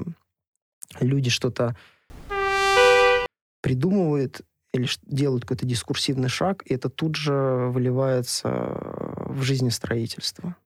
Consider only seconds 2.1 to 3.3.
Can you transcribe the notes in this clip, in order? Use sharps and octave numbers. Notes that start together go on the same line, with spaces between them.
G4
B4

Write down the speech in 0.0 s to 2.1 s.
mm-hmm. люди что-то